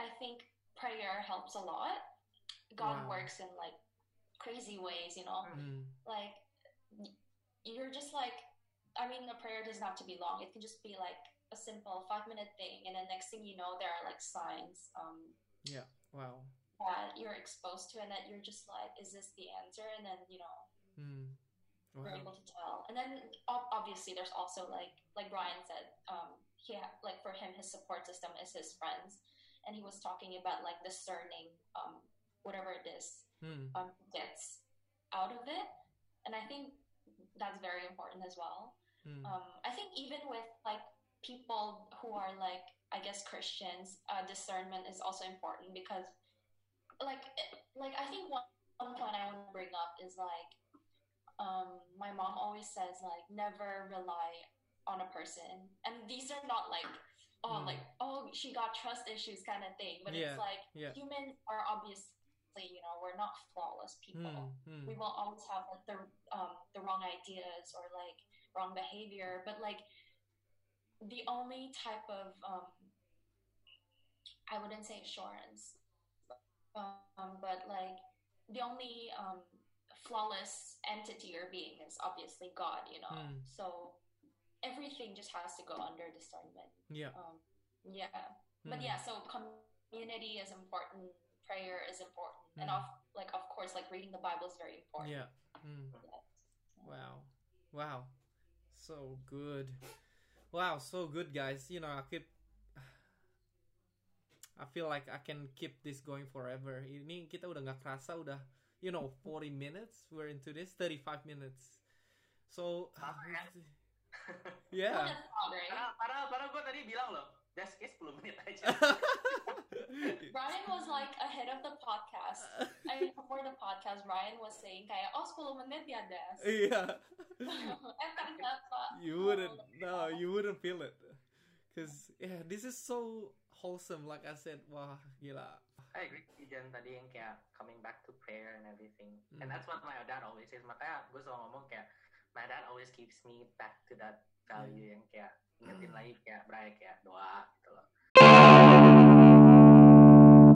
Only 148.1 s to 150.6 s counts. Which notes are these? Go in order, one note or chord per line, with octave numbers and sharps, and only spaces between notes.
D2 C5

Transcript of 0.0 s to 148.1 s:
I think prayer helps a lot. God Wow. works in like crazy ways, you know. Mm. Like, you're just like, I mean, the prayer doesn't have to be long. It can just be like a simple five minute thing, and then next thing you know, there are like signs. Um, Wow. that you're exposed to and that you're just like is this the answer and then you know Mm. we're able to tell and then obviously there's also like like brian said um he ha- like for him his support system is his friends and he was talking about like discerning um whatever it is Mm. um gets out of it and i think that's very important as well Mm. um, I think even with like people who are like I guess Christians, uh, discernment is also important because like like I think one, one point I want to bring up is like um, my mom always says like never rely on a person, and these are not like oh Mm. like oh she got trust issues kind of thing, but Yeah, it's like yeah. humans are obviously you know we're not flawless people Mm. we Mm. will always have like the um the wrong ideas or like wrong behavior but like the only type of um i wouldn't say assurance um but like the only um flawless entity or being is obviously god you know Mm. so everything just has to go under discernment Yeah. um yeah but Mm. yeah so community is important prayer is important and Mm. of like of course like reading the bible is very important Yeah. Mm. Wow. Wow. So good. Wow, so good guys. You know, I keep I feel like I can keep this going forever. Ini kita udah nggak kerasa udah you know 40 minutes we're into this 35 minutes. So yeah. Karena, karena, karena gue tadi bilang loh, that's case 10 menit aja. Brian was like ahead of the podcast. I mean, before the podcast, Brian was saying kayak, oh 10 menit ya, Des. yeah. eh, ternyata. You wouldn't no, you wouldn't feel it. Cause yeah, this is so wholesome. Like I said, wah gila. I agree Jan tadi yang kayak coming back to prayer and everything. Hmm. And that's what my dad always says. Makanya gue selalu ngomong kayak, my dad always keeps me back to that value yang kayak ingetin lagi kayak Bray kayak doa gitu loh.